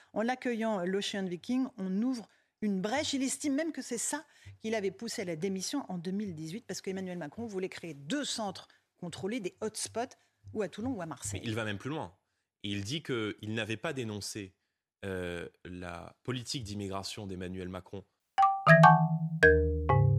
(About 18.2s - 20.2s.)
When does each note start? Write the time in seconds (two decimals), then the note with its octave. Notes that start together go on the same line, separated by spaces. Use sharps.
18.38 G5 D6
18.67 D#3 E3 E5 G#6 A#6
18.83 F#5 G#5 A5 C#6 D6 G6
19.43 D#2 A#4 G6 G#6
19.89 G#2 C#3